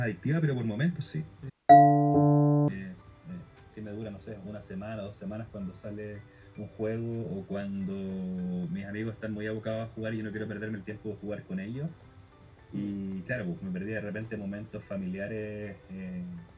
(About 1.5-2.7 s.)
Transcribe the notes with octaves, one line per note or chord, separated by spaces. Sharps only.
D3 F5
D3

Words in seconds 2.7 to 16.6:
Eh, que me dura, no sé, una semana, dos semanas cuando sale un juego o cuando mis amigos están muy abocados a jugar y yo no quiero perderme el tiempo de jugar con ellos. Y claro, pues me perdí de repente momentos familiares eh,